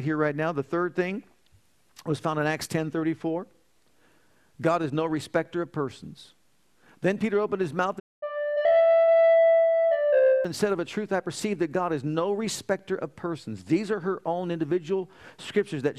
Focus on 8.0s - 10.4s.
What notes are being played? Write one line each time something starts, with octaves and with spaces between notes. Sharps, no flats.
D5
D5
E5
E5
D5
C5